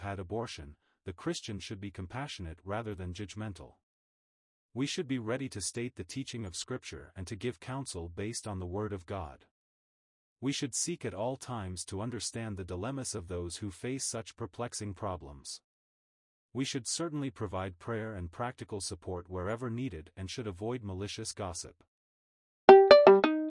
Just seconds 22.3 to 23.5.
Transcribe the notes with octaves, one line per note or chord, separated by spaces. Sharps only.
G4
D5
G3
D#4